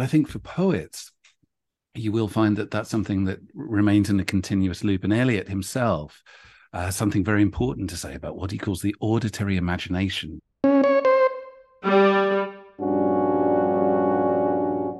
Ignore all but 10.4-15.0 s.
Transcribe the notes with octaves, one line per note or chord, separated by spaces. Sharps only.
C#4
C#5
C5
G3
A#1 G2 G3 C#4 D4 F#4